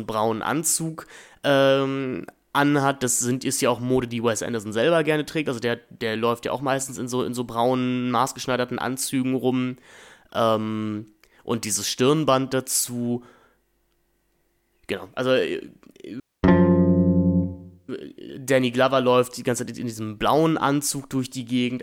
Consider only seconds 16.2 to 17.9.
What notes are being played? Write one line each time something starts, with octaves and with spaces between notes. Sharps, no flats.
F#2 F3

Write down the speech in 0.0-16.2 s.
braunen Anzug ähm, anhat. Das sind, ist ja auch Mode, die Wes Anderson selber gerne trägt. Also der, der läuft ja auch meistens in so, in so braunen, maßgeschneiderten Anzügen rum. Ähm, und dieses Stirnband dazu. Genau, also äh,